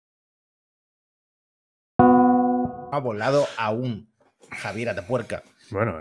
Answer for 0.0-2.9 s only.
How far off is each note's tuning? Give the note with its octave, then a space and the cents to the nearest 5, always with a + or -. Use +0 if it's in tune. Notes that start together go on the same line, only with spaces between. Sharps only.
B3 +15 F#4 -30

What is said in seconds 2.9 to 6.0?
ha volado aún? Javier Atapuerca. Bueno,